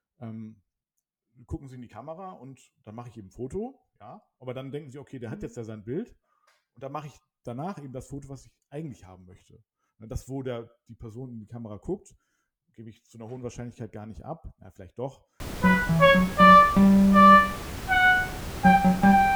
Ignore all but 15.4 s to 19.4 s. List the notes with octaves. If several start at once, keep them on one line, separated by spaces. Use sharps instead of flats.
F#3 B4
E3
C#5
F#3
F#3 D5
G3
D5
F#5
F#3 G5
F#3
G3 G5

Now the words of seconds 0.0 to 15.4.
Ähm, gucken sie in die Kamera und dann mache ich eben ein Foto, ja. Aber dann denken sie, okay, der hat mhm. jetzt ja sein Bild und dann mache ich danach eben das Foto, was ich eigentlich haben möchte. Das, wo der, die Person in die Kamera guckt, gebe ich zu einer hohen Wahrscheinlichkeit gar nicht ab. Ja, vielleicht doch.